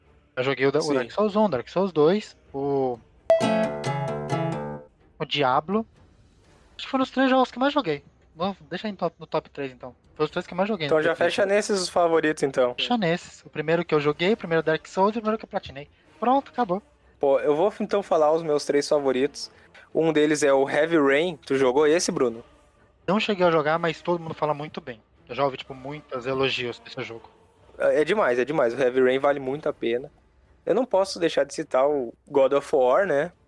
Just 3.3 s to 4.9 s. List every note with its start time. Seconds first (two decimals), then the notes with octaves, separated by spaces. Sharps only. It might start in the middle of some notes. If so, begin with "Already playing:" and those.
Already playing: E5
3.40 F3 A3 C#4
3.63 D2
3.85 C#3 E3
4.08 D2
4.30 C#3 E3
4.52 D2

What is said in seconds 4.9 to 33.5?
o Diablo. Acho que foram os três jogos que mais joguei. Deixa aí no top, no top 3 então. Foram os três que mais joguei. Então já fecha nesses os favoritos, então. Fecha nesses. O primeiro que eu joguei, o primeiro Dark Souls e o primeiro que eu platinei. Pronto, acabou. Pô, eu vou então falar os meus três favoritos. Um deles é o Heavy Rain. Tu jogou esse, Bruno? Não cheguei a jogar, mas todo mundo fala muito bem. Eu já ouvi, tipo, muitos elogios desse jogo. É demais, é demais. O Heavy Rain vale muito a pena. Eu não posso deixar de citar o God of War, né?